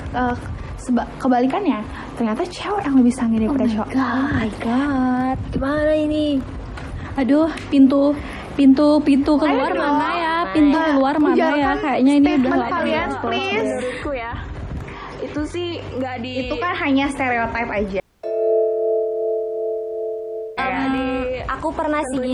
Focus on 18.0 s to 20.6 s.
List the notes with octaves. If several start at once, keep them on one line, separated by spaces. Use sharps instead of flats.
F4 A4 C#5 D#5 E5